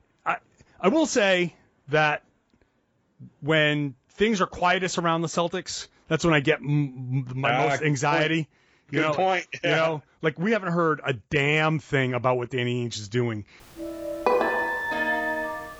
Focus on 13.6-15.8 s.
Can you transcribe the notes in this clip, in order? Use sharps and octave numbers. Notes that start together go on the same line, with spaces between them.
E4 D5 D#5
F#4 B4 C6
E4 A#5 A6
A#3 D#4
D6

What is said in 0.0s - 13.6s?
I I will say that when things are quietest around the Celtics, that's when I get m- my uh, most anxiety. Good you know, point. Yeah. You know, like we haven't heard a damn thing about what Danny Ainge is doing,